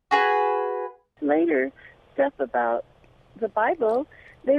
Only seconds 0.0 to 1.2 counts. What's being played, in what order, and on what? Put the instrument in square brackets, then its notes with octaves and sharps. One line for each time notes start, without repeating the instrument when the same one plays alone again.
[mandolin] F#4 G#4 B4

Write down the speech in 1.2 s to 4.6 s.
later stuff about the Bible, they